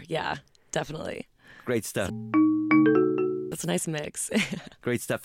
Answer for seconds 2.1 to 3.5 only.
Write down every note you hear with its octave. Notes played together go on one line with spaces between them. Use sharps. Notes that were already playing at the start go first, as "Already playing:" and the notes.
Already playing: A#2 A3
D#4
C#3 A3 D#4
A4
F#4
F#4